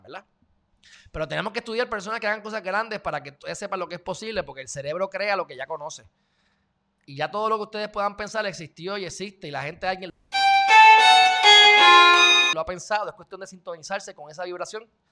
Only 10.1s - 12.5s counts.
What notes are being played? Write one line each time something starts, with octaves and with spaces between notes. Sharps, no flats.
G5
A4
F#5
G#4
F4
D#6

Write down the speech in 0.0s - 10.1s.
¿verdad? Pero tenemos que estudiar personas que hagan cosas grandes para que sepan lo que es posible, porque el cerebro crea lo que ya conoce. Y ya todo lo que ustedes puedan pensar existió y existe y la gente, alguien